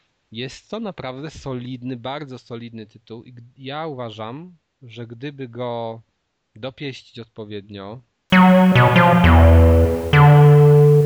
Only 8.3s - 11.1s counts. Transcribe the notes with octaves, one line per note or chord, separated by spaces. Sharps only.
F#3
B2
F3
E2
D3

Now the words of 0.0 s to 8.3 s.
Jest to naprawdę solidny, bardzo solidny tytuł i ja uważam, że gdyby go dopieścić odpowiednio,